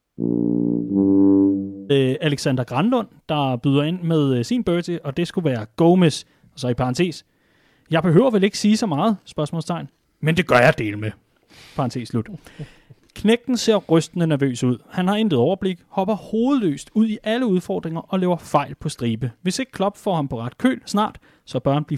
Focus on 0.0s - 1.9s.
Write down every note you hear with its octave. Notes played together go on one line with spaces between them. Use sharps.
A#1
G2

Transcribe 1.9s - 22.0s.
øh, Alexander Grandlund, der byder ind med øh, sin birdie, og det skulle være Gomez, og så i parentes. Jeg behøver vel ikke sige så meget, spørgsmålstegn, men det gør jeg del med. Parentes slut. Knægten ser rystende nervøs ud. Han har intet overblik, hopper hovedløst ud i alle udfordringer og laver fejl på stribe. Hvis ikke Klopp får ham på ret køl snart, så bør han blive